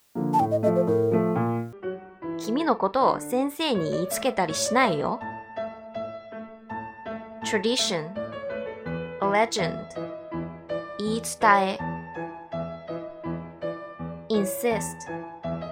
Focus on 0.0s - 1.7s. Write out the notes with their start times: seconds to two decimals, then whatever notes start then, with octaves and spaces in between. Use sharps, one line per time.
0.15 D3 F3 A#3
0.33 A5
0.39 A2 G5
0.51 D#5
0.63 A3 D#5
0.66 F3
0.76 C5
0.87 A2 A#4
1.12 F3 A3
1.36 A#2